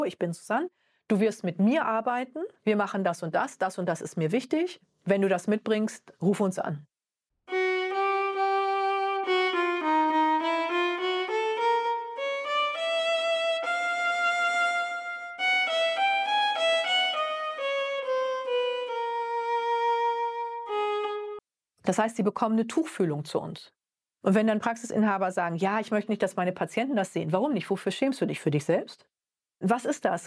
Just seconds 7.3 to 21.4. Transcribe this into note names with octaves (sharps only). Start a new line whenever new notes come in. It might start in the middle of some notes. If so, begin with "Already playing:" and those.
F#4
G4
G4
F#4
F4
D#4
D#4
E4
F4
F#4
A4
A#4
C#5
D5
E5
F5
F#5
E5
G5
G#5
E5
F#5
D#5
C#5
C5
B4
A#4
G#4